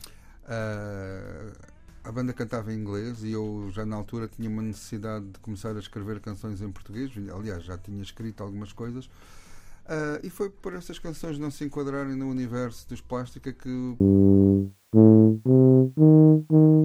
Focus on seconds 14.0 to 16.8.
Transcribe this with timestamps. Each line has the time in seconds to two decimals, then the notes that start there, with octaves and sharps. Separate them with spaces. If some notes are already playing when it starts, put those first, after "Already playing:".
Already playing: G2
14.94 A2
15.46 C3
15.98 D#3
16.51 D#3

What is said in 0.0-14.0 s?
ah, a banda cantava em inglês e eu já na altura tinha uma necessidade de começar a escrever canções em português. Aliás, já tinha escrito algumas coisas. Ah, e foi por essas canções não se enquadrarem no universo dos Plástica que o